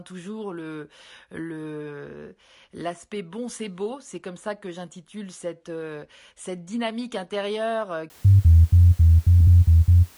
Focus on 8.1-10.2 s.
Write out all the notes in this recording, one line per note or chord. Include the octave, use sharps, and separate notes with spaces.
G2
E2
F2
E2
F2
E2
F2
E2
F2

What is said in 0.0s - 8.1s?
toujours le l'aspect bon c'est beau, c'est comme ça que j'intitule cette euh, cette dynamique intérieure